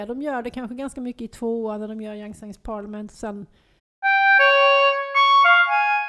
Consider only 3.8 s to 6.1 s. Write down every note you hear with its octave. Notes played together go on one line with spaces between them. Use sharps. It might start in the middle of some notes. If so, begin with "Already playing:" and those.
G5
C#5
C#6
F5
G#5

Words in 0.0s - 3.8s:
De gör det kanske ganska mycket i tvåan när de gör Young Science Parliament. Och sen,